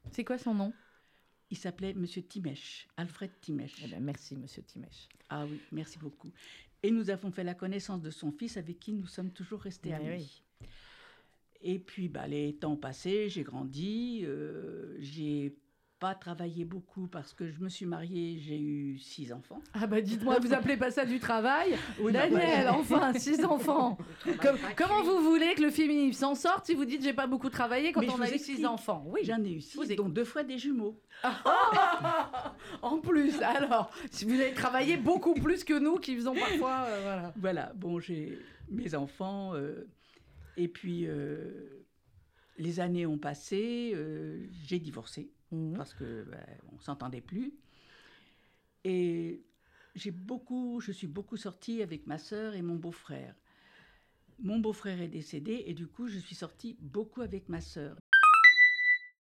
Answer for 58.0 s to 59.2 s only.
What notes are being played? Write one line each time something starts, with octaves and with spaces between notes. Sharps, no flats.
G6
D#6
E6
B6